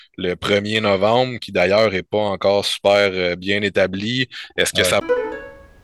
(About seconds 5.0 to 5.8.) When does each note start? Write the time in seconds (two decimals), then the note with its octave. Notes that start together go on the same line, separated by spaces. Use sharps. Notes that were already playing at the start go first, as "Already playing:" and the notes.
5.01 E4
5.09 B4
5.16 A4
5.24 D#4
5.32 C#5